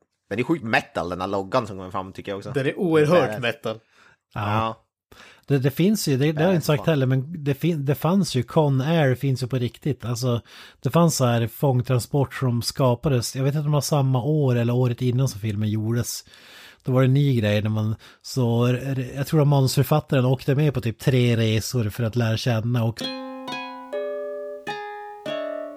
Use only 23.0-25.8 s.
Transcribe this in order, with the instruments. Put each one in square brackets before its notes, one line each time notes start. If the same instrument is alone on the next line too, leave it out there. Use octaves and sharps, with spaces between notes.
[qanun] C4 G#5
[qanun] F#5 G#5 [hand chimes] B5
[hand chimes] G#4 D5
[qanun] G#4 A#5 [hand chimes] G#5 A6
[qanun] D4 C#5 [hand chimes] D#5 E5